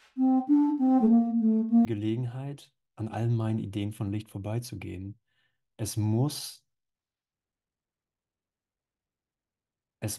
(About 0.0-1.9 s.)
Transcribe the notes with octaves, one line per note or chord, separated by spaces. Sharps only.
C4
D4
C4
A3
A#3
A3
A#3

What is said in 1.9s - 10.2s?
Gelegenheit, an allen meinen Ideen von Licht vorbeizugehen. Es muss, es